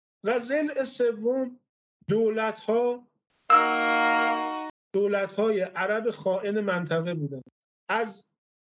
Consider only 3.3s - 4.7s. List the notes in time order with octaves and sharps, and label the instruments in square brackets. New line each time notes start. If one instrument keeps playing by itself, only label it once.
[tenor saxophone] A#3 [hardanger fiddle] D#4 F#4 [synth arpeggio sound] E6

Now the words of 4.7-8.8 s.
دولت های عرب خائن منطقه بودن از